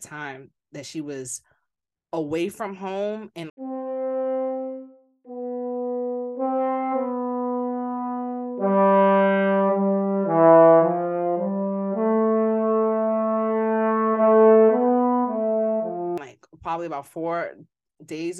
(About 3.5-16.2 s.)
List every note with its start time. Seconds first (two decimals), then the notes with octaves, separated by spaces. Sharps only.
3.60 C4
5.28 B3
6.38 C4
6.94 B3
8.61 G3
9.73 G3
10.27 E3
10.82 F3
11.39 G3
11.95 A3
14.17 A3
14.72 B3
15.27 A3
15.83 F3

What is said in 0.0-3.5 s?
time that she was away from home and